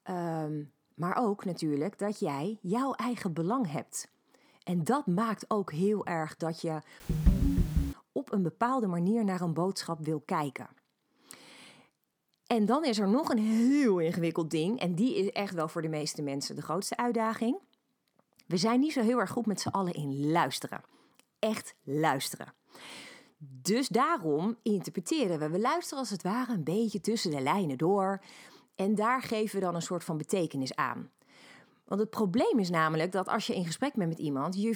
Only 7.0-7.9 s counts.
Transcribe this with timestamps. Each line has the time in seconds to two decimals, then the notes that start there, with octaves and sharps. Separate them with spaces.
7.09 D#3
7.26 C3 G3
7.41 F3 C#4
7.57 D3 D#3
7.76 C#2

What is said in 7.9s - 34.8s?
op een bepaalde manier naar een boodschap wil kijken. En dan is er nog een heel ingewikkeld ding, en die is echt wel voor de meeste mensen de grootste uitdaging. We zijn niet zo heel erg goed met z'n allen in luisteren. Echt luisteren. Dus daarom interpreteren we. We luisteren als het ware een beetje tussen de lijnen door. En daar geven we dan een soort van betekenis aan. Want het probleem is namelijk dat als je in gesprek bent met iemand, je je